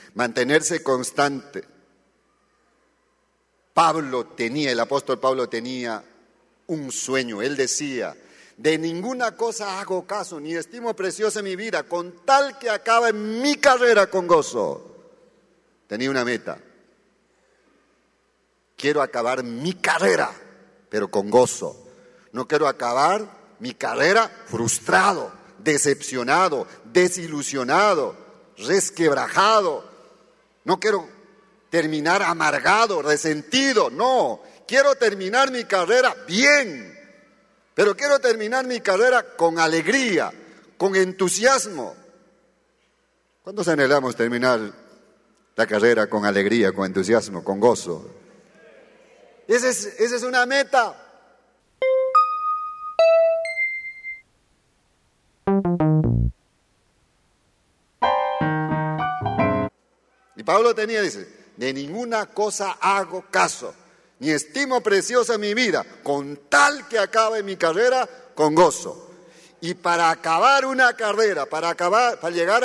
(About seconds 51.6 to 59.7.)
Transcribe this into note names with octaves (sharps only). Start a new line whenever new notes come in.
C5
D#6
E5
C7
G3
F3
D#3
A#1
C5 D5 G5 G#5 A#5 B5
D#3
D#3 D#4
F#5 D6 F#6
D1 G5
E1 G2 C4 E5 C6 D7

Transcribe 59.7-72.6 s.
Y Pablo tenía, dice, de ninguna cosa hago caso, ni estimo preciosa mi vida, con tal que acabe mi carrera con gozo. Y para acabar una carrera, para, acabar, para llegar